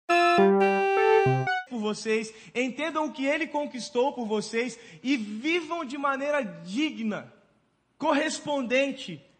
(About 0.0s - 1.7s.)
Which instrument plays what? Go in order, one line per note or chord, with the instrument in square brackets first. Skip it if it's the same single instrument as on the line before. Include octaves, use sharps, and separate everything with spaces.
[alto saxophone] F4 [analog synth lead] E6
[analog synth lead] G3
[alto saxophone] G4
[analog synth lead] A4
C3
F#5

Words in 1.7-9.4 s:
por vocês, entendam o que Ele conquistou por vocês e vivam de maneira digna, correspondente